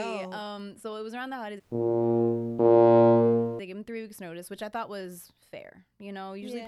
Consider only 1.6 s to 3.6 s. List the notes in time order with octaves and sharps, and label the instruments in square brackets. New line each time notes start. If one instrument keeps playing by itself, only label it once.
[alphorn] A#2
A#2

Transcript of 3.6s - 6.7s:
I gave them three weeks notice, which I thought was fair. You know, usually Yeah.